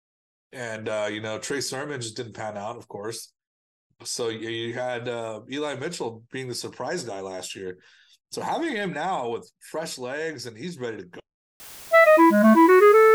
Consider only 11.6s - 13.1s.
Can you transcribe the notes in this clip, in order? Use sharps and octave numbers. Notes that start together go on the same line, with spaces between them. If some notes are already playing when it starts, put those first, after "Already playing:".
E5
D#5
E4
G#3
A3
E4
F#4
G#4
A4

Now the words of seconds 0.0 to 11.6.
and uh, you know Trey Sermon just didn't pan out, of course. So you, had uh, Eli Mitchell being the surprise guy last year. So having him now with fresh legs and he's ready to go.